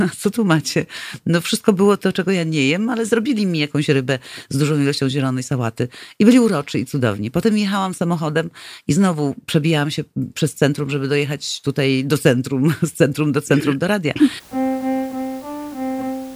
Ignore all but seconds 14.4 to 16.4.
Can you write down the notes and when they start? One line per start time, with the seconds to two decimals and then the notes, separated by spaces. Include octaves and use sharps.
14.53 C4
14.83 C4
15.14 C4
15.45 D4
15.75 C4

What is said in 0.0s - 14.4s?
co tu macie? No wszystko było to, czego ja nie jem, ale zrobili mi jakąś rybę z dużą ilością zielonej sałaty. I byli uroczy i cudowni. Potem jechałam samochodem i znowu przebijałam się przez centrum, żeby dojechać tutaj do centrum, z centrum do centrum, do radia.